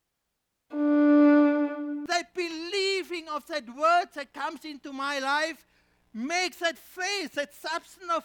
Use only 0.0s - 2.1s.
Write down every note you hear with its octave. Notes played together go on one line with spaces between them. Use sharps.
D4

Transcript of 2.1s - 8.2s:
that believing of that Word that comes into my life makes that faith, that substance of